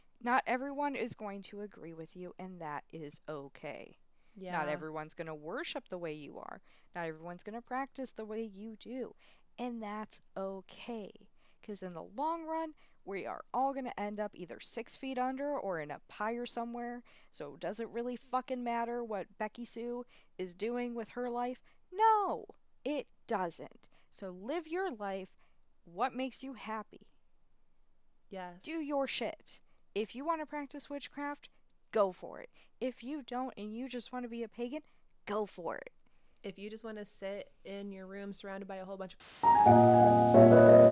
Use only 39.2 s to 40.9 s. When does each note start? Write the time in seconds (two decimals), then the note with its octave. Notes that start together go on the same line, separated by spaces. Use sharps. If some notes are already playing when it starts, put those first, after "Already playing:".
39.43 A#5
39.55 G#5
39.66 A#2 D#5 F#5
39.93 G#5
39.99 D#5 F#5
40.34 A#2 C#5 E5
40.51 B4 D#5
40.68 B4 D#5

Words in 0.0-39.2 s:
not everyone is going to agree with you, and that is okay. Yeah. Not everyone's going to worship the way you are. Not everyone's going to practice the way you do. And that's okay. Because in the long run, we are all going to end up either six feet under or in a pyre somewhere. So does it really fucking matter what Becky Sue is doing with her life? No, it doesn't. So live your life. What makes you happy? Yes. do your shit. If you want to practice witchcraft, go for it. If you don't and you just want to be a pagan, go for it. If you just want to sit in your room surrounded by a whole bunch of